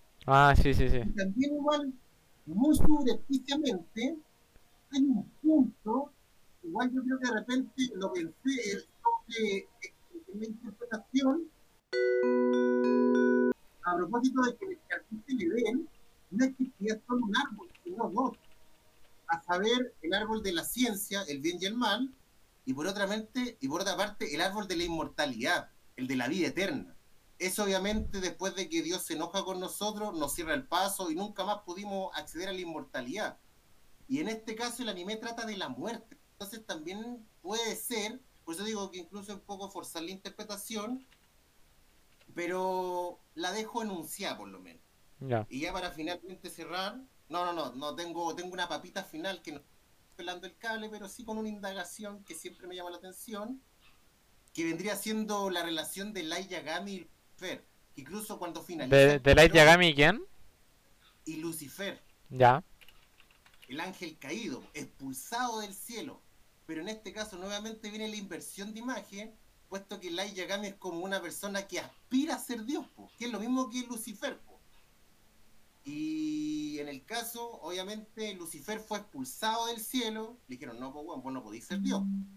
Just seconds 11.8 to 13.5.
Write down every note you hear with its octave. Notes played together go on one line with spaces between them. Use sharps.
F#4 B4
B3
F#4
B3 G#4
F#4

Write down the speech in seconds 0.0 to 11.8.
Ah, sí, sí, sí. Y también igual, muy subrepticiamente, hay un punto, igual yo creo que de repente lo pensé la interpretación,